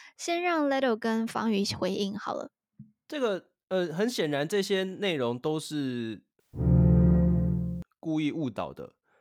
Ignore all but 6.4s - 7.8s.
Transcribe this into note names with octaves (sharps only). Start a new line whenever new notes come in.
D2 C3 F3